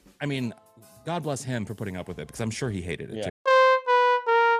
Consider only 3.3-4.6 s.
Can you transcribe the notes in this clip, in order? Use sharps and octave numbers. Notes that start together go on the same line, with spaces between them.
C5
B4
A#4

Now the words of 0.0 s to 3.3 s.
I mean, God bless him for putting up with it because I'm sure he hated it Yeah.